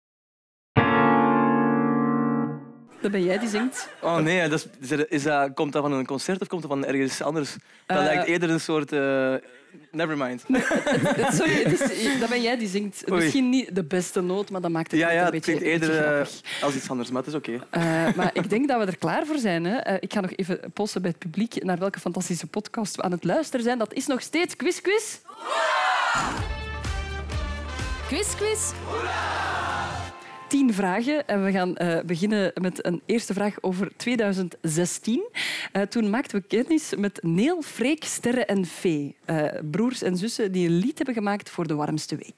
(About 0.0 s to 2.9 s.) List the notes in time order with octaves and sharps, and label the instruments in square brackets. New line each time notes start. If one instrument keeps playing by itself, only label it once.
[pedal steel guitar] D3 A#3 C#4 F4 A4